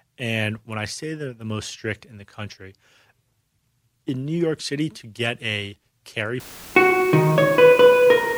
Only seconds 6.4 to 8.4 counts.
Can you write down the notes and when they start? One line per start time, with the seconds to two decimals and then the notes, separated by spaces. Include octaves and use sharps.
6.76 F#4
7.13 D#3
7.38 C#5
7.58 B4
7.79 B4
8.10 A#4